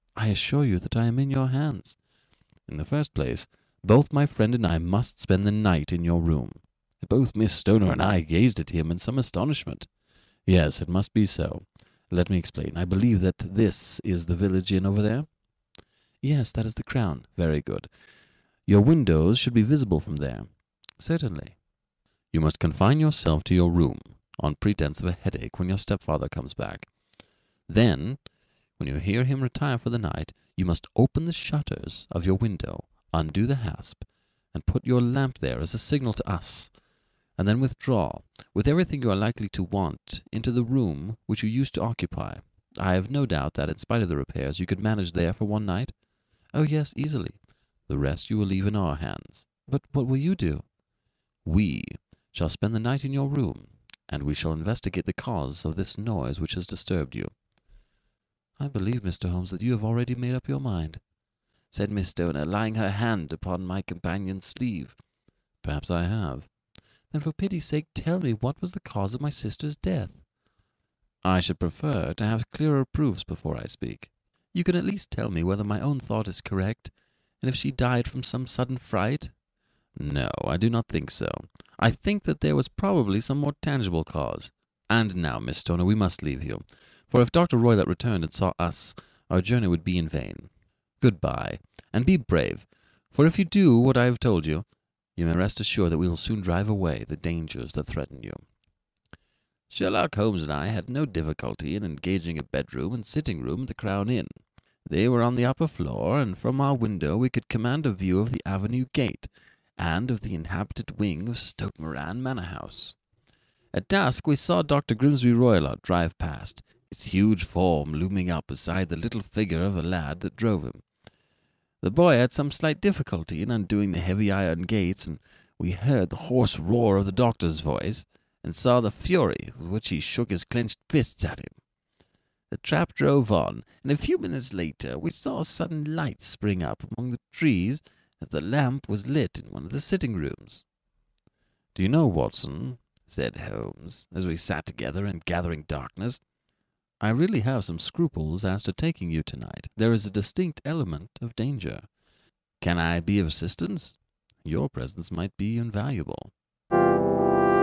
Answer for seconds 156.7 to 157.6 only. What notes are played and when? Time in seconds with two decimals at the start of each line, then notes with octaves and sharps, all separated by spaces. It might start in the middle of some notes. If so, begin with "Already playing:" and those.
Already playing: E2 C3 E3 G3 F4 G4
157.17 F4 G4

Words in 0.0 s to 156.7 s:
I assure you that I am in your hands. In the first place, both my friend and I must spend the night in your room. Both Miss Stoner and I gazed at him in some astonishment. Yes, it must be so. Let me explain. I believe that this is the village inn over there? Yes, that is the crown. Very good. Your windows should be visible from there. Certainly. You must confine yourself to your room, on pretense of a headache, when your stepfather comes back. Then, when you hear him retire for the night, you must open the shutters of your window, undo the hasp, and put your lamp there as a signal to us, and then withdraw, with everything you are likely to want, into the room which you used to occupy. I have no doubt that, in spite of the repairs, you could manage there for one night. Oh, yes, easily. The rest you will leave in our hands. But what will you do? We shall spend the night in your room, and we shall investigate the cause of this noise which has disturbed you. I believe, Mr. Holmes, that you have already made up your mind, said Miss Stoner, laying her hand upon my companion's sleeve. Perhaps I have. Then for pity's sake tell me what was the cause of my sister's death. I should prefer to have clearer proofs before I speak. You can at least tell me whether my own thought is correct, and if she died from some sudden fright. No, I do not think so. I think that there was probably some more tangible cause. And now, Miss Stoner, we must leave you, for if Dr. Roylott returned and saw us, our journey would be in vain. Goodbye, and be brave, for if you do what I have told you, you may rest assured that we will soon drive away the dangers that threaten you. Sherlock Holmes and I had no difficulty in engaging a bedroom and sitting room at the Crown Inn. They were on the upper floor, and from our window we could command a view of the avenue gate and of the inhabited wing of Stoke Moran Manor House. At dusk we saw Dr. Grimsby Roylott drive past, his huge form looming up beside the little figure of the lad that drove him. The boy had some slight difficulty in undoing the heavy iron gates, and we heard the hoarse roar of the doctor's voice, and saw the fury with which he shook his clenched fists at him. The trap drove on, and a few minutes later we saw a sudden light spring up among the trees as the lamp was lit in one of the sitting rooms. Do you know, Watson, said Holmes, as we sat together in gathering darkness, I really have some scruples as to taking you tonight. There is a distinct element of danger. Can I be of assistance? Your presence might be invaluable.